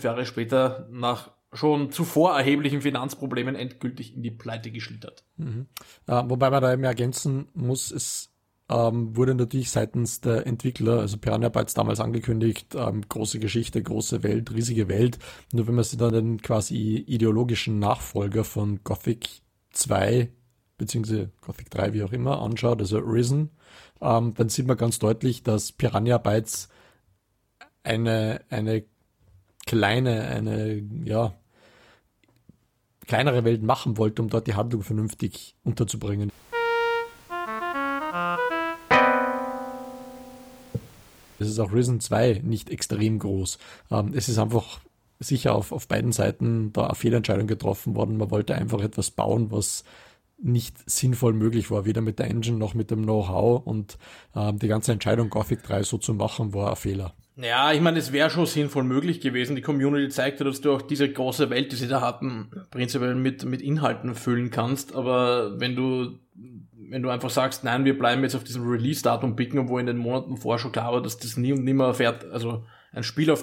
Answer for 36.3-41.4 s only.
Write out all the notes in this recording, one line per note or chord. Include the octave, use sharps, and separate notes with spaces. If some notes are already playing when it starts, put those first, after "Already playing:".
A#4
F4
A3
F4
C#4
D#4
F3
B4
E4
B3 C4 B4 D5 D#5